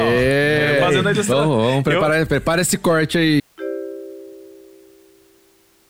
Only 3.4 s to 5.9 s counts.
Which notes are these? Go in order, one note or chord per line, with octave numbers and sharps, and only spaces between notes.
E4 G4 C5 D5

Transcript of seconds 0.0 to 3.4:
Eu fazendo a ilustração. Vamos, vamos preparar, prepara esse corte aí.